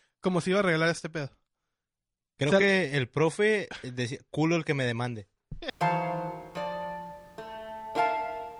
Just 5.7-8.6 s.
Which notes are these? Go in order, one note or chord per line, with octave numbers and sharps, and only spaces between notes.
D#3 E3 F#3 C5 F5 A5
F3 D5
A3
D4 A#4 E5 F5 A5